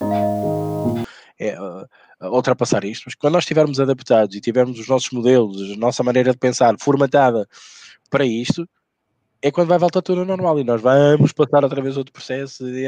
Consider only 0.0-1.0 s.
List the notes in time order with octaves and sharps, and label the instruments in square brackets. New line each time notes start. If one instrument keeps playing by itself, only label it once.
[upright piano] G#2 [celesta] D#5
[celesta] F5
D#5
[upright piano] D#3 G#3
A#2